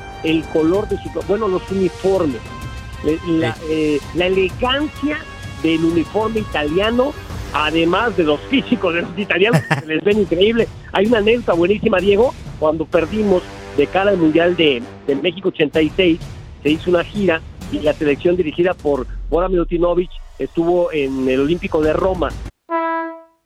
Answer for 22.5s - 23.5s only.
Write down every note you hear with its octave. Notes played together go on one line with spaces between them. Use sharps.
E4